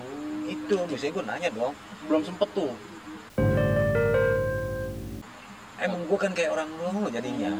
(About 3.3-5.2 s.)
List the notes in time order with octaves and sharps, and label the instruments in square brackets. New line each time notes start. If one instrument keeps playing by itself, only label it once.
[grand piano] A1 G2 D3 [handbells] C5
[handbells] D5
D5
A#4
C5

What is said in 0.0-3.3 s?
Itu misalnya gue nanya dong. Belum sempet tuh.